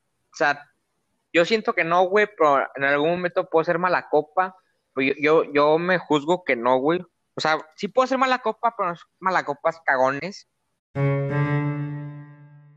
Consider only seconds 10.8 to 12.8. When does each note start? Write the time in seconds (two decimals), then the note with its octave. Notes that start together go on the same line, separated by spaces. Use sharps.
10.96 C#3
11.30 D3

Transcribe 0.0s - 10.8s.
o sea, yo siento que no, güey, pero en algún momento puedo ser mala copa. Pues yo, yo, yo me juzgo que no, güey. O sea, sí puedo ser mala copa, pero no mala copas cagones.